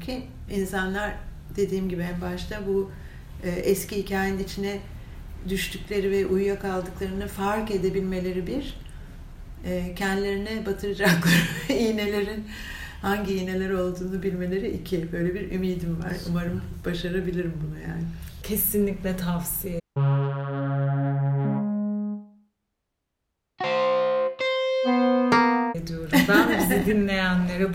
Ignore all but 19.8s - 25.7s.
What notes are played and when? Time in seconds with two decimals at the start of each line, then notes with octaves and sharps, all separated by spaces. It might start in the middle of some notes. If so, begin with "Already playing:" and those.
19.96 C#3
21.44 G#3
23.60 F#4 C5
24.40 C5
24.86 B3
25.32 A#3